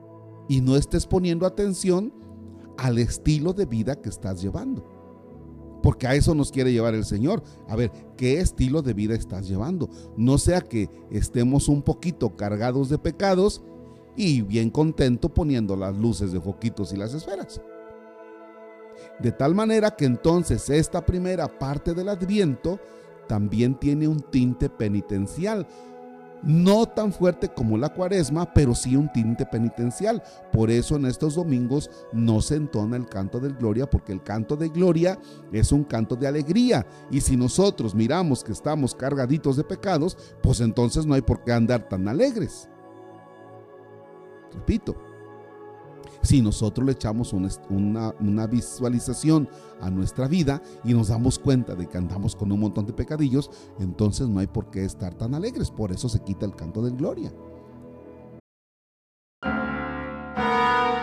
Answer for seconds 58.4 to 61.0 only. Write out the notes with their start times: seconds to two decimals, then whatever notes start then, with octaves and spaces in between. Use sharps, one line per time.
59.43 D2 C4 F6
60.36 D2 B3 A#4